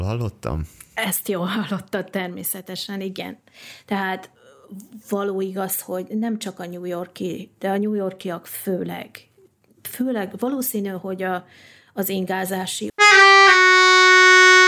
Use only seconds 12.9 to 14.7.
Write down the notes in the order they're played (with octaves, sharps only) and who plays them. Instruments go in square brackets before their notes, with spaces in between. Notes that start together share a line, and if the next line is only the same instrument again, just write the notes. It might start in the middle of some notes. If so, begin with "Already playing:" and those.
[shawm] G#4
G4
F#4